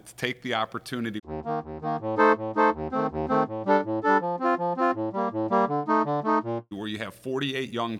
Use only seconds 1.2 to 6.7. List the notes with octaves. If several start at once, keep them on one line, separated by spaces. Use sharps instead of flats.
D#2
D#3 A#3
D#2
D#3 A#3
A2
A3 D#4 A4 C5
A2
A3 D#4 A4 C5
D#2
D#3 A3 C4
D#2
D#3 A3 C4
A2
G3 D4 A4
A2
G3 D4 A4
F3
C4 F4
F3
C4 F4
A2
G3 A#3
A2
G3 A#3
D3
A3 D#4
D3
A3 D#4
A#2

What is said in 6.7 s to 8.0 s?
where you have 48 young